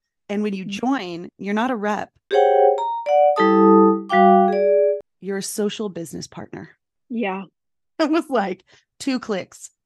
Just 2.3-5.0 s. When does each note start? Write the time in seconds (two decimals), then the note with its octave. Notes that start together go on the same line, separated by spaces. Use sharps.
2.31 G4 G#4 C5 C#5 F#5 G5
2.78 A#5
3.06 D5 F#5
3.36 G3 E4 G4 A4 A5 D#6
4.09 G3 F#4 F5 G5 D6
4.48 G#4 D5